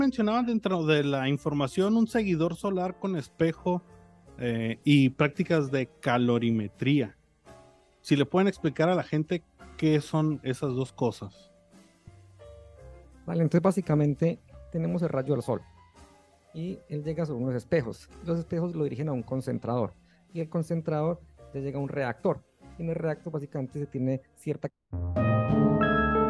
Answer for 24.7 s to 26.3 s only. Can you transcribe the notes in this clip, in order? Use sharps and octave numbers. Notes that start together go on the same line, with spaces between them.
F2
A2 C3 A3 C4 D#5
C#2 D3 D#3 G#3 A3
E6 G#6
A4